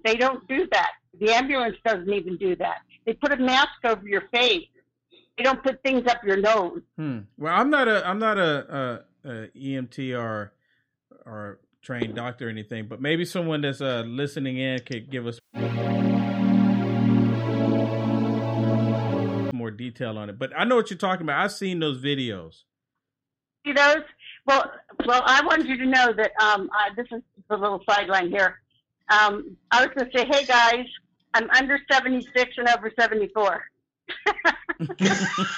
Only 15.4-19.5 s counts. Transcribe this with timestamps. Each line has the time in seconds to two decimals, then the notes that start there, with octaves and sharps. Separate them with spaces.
15.53 A#2 G3 A#3 C#4
17.27 A#2 A3 C#4 E4
19.02 A2 G3 C#4